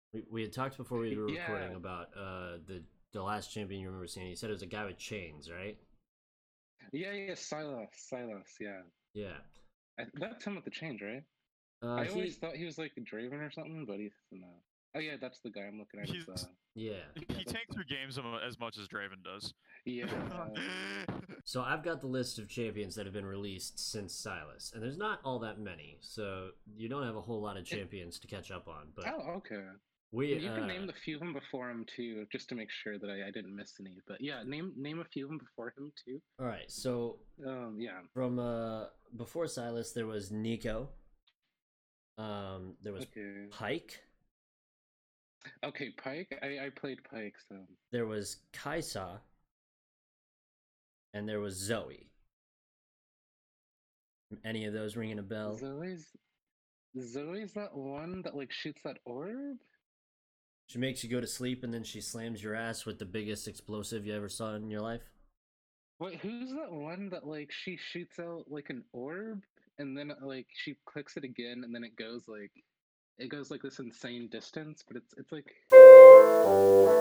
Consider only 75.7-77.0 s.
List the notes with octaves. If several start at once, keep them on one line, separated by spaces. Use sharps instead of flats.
G2 C5
E3 A3
G2
E3 A3